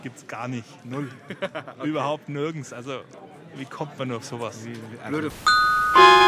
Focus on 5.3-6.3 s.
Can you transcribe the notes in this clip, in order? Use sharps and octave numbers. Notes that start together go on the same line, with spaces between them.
D#6 F#6
F4 F#4 G#5 C6